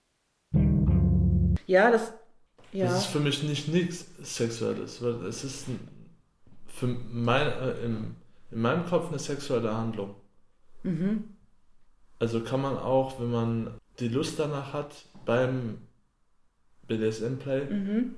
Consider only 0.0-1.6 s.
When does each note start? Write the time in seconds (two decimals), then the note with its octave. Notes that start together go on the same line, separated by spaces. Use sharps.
0.54 D1 C#2 D#3 G3
0.86 C#2 F#2 F3